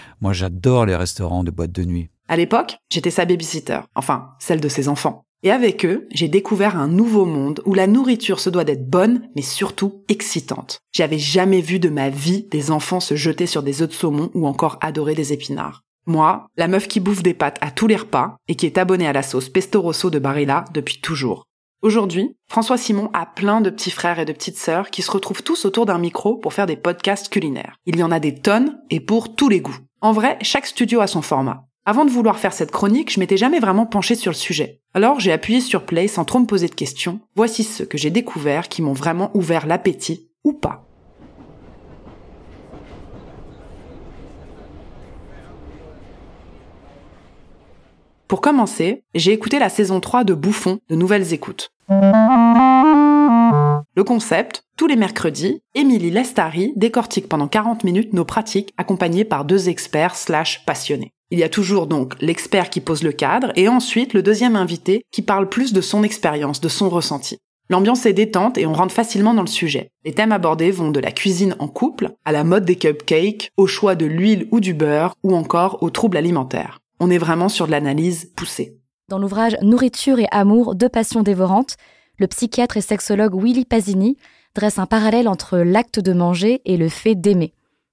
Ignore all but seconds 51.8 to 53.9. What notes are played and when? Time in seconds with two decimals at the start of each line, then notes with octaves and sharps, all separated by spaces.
51.90 G3
52.01 G3
52.13 A3
52.29 C4
52.36 A#3
52.54 A#3
52.59 C4
52.83 D#4
52.94 D4
53.28 A#3
53.51 D3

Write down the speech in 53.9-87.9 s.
Le concept, tous les mercredis, Émilie Lestari décortique pendant 40 minutes nos pratiques accompagnées par deux experts slash passionnés. Il y a toujours donc l'expert qui pose le cadre et ensuite le deuxième invité qui parle plus de son expérience, de son ressenti. L'ambiance est détente et on rentre facilement dans le sujet. Les thèmes abordés vont de la cuisine en couple, à la mode des cupcakes, au choix de l'huile ou du beurre, ou encore aux troubles alimentaires. On est vraiment sur de l'analyse poussée. Dans l'ouvrage Nourriture et amour, deux passions dévorantes, le psychiatre et sexologue Willy Pasini dresse un parallèle entre l'acte de manger et le fait d'aimer.